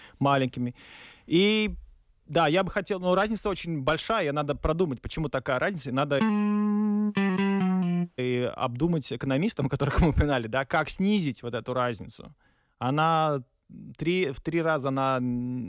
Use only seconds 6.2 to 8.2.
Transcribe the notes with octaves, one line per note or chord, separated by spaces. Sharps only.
A3
G#3
G3
F#3
G3
F#3
F3